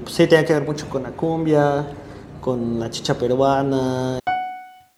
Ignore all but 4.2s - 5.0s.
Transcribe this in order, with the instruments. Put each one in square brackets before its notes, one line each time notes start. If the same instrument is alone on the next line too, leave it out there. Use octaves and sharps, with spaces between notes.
[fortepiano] F#5